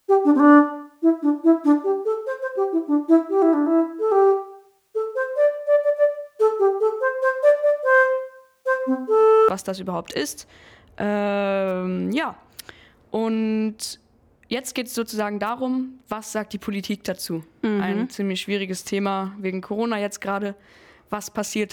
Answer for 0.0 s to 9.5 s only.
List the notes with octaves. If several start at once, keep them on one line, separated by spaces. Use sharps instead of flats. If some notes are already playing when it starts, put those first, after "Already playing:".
G4
D4
C4
D4
E4
D4
E4
D4
G4
A4
C5
C5
G4
E4
D4
E4
G4
E4
D4
E4
A4
G4
A4
C5
D5
D5
D5
D5
A4
G4
A4
C5
C5
D5
D5
C5
C5
C4
A4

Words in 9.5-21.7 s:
was das überhaupt ist. Ähm, ja, und jetzt geht es sozusagen darum, was sagt die Politik dazu? Mhm. Ein ziemlich schwieriges Thema wegen Corona jetzt gerade. Was passiert